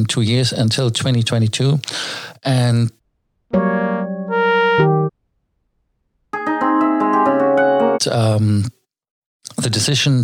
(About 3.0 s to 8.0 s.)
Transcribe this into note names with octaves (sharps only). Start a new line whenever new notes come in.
F#3 G3 A#3 C#5
A#4
D#3 G4
G#4
D#4
C4
E5
G#3
G4
C#3
F#4
F#5
A#3